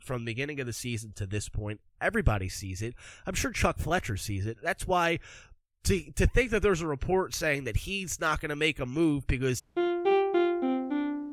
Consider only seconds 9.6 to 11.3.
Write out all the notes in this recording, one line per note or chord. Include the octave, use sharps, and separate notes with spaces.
F4
G4
F4
C4
D4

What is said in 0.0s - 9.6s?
from the beginning of the season to this point. Everybody sees it. I'm sure Chuck Fletcher sees it. That's why to to think that there's a report saying that he's not going to make a move because